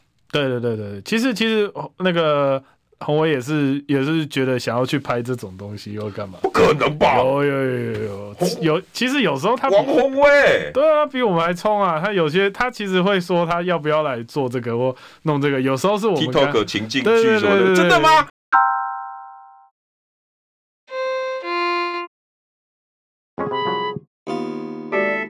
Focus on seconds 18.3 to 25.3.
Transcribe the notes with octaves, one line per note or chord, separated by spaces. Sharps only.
G5 A#5 C6 E6 F6 G6
C5
F4
F2 G#3 C#4 G#4
C3 B5
C2 F3 F#3
D#2 B3 F4
G#3 F#4 G4 A4 D5 E5